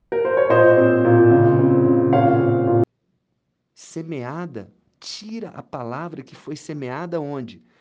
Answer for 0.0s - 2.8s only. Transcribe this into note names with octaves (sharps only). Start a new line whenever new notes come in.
A#4
C5
C#5
A#2 C5 D#5
C4
A#2
C#3
C4
C#3
A#2 C#5 F5
C4
A#2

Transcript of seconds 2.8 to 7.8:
Semeada tira a palavra que foi semeada onde?